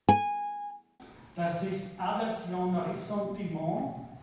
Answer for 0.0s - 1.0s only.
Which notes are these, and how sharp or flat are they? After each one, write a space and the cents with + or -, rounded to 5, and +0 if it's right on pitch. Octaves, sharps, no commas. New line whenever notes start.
G#5 -15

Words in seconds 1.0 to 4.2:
Das ist Aversion, Ressentiment,